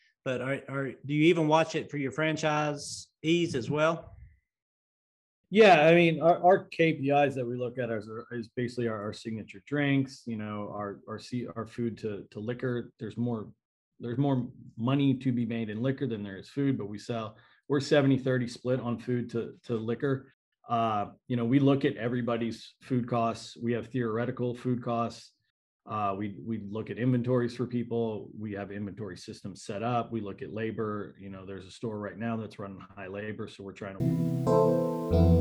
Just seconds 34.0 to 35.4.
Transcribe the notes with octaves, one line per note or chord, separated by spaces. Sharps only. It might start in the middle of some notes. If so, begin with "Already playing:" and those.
Already playing: C3 E3 B3 E4
E3 B3 E4 A4 C5
F2 E3 B3 E4